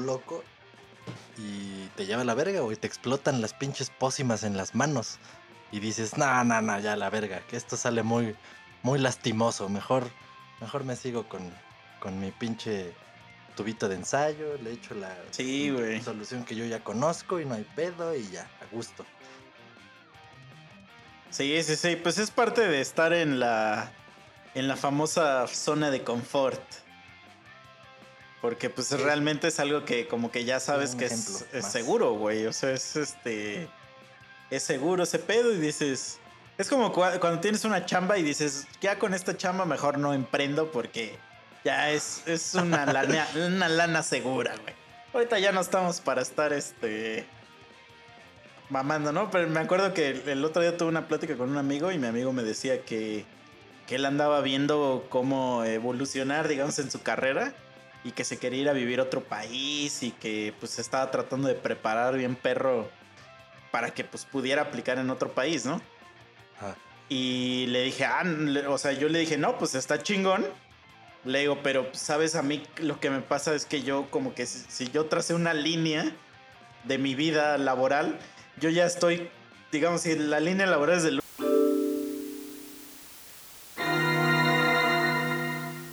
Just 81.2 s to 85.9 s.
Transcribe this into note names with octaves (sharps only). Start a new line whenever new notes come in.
C4 D4 E4 G4 A4 D5
D#3 B3 F4 F6 A#6 C7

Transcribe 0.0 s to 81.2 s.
loco, y te lleva a la verga, güey. Te explotan las pinches pócimas en las manos. Y dices, no, no, no, ya la verga, que esto sale muy, muy lastimoso. Mejor, mejor me sigo con, con mi pinche tubito de ensayo, le echo la Sí, solución que yo ya conozco y no hay pedo y ya, a gusto. Sí, sí, sí. Pues es parte de estar en la. En la famosa zona de confort. Porque pues Sí. realmente es algo que como que ya sabes que es, seguro, güey. O sea, es este. Es seguro ese pedo y dices. Es como cua- cuando tienes una chamba y dices, ya con esta chamba mejor no emprendo porque ya es, es una, lana, una lana segura, güey. Ahorita ya no estamos para estar este mamando, ¿no? Pero me acuerdo que el, el otro día tuve una plática con un amigo y mi amigo me decía que, que él andaba viendo cómo evolucionar, digamos, en su carrera y que se quería ir a vivir a otro país y que pues estaba tratando de preparar bien perro para que pues pudiera aplicar en otro país, ¿no? Y le dije, ah, le- o sea, yo le dije, no, pues está chingón. Le digo, pero sabes, a mí lo que me pasa es que yo como que si, si yo tracé una línea de mi vida laboral, yo ya estoy, digamos, si la línea laboral es del